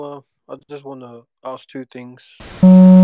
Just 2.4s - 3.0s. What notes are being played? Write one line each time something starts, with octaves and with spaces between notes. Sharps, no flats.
F#3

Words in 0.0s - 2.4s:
uh, I just want to ask two things.